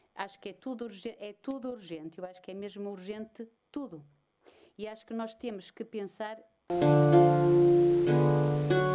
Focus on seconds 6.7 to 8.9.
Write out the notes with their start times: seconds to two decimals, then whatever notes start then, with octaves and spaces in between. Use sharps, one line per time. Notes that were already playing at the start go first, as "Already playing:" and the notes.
Already playing: F3 F4
6.82 D3 D4
7.12 F3 F4
8.07 D3 G#3 B3
8.70 F#3 F#4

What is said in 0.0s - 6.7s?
Acho que é tudo, é tudo urgente, eu acho que é mesmo urgente tudo. E acho que nós temos que pensar